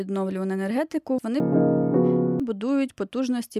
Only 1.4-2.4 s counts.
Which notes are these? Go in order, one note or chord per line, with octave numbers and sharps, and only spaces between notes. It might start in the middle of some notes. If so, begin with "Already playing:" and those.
Already playing: C#3 F3 A#3 D#4
C#3 F3 A#3 D#4
C#3 F3 B3 F#4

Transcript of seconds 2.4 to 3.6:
будують потужності